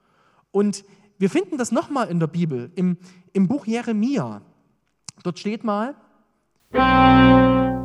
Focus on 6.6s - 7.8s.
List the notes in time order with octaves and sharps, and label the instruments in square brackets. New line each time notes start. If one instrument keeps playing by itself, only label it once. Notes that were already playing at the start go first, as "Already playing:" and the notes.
[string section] B1 F#3 C4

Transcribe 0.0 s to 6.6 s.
Und wir finden das nochmal in der Bibel, im, im Buch Jeremia. Dort steht mal,